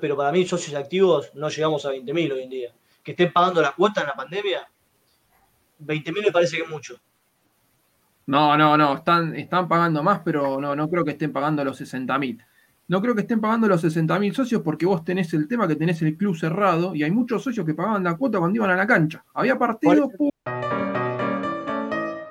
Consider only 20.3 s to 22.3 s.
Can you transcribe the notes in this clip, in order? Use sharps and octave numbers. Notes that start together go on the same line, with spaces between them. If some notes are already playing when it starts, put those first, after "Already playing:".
B2 D#5
D5
G3 A#3 C#4
D5
B2 D#5
G3 A#3 C#4 D5
E3 D5
A3 C#4 D5
E3 D#5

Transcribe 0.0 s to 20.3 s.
pero para mí socios activos no llegamos a 20.000 hoy en día. Que estén pagando la cuota en la pandemia, 20.000 me parece que es mucho. No, no, no, están, están pagando más, pero no, no creo que estén pagando los 60 mil. No creo que estén pagando los 60 mil socios porque vos tenés el tema que tenés el club cerrado y hay muchos socios que pagaban la cuota cuando iban a la cancha. Había partidos,